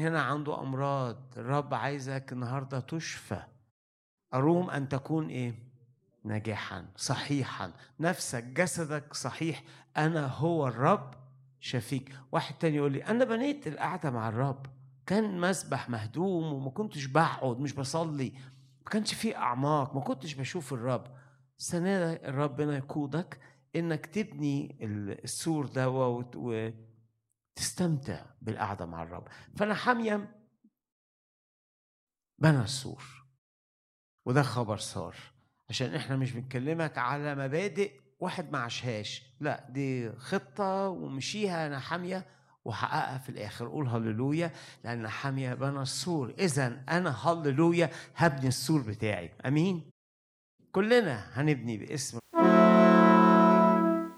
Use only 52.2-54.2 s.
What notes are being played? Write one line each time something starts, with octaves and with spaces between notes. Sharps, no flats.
F#3 A3 C4 E4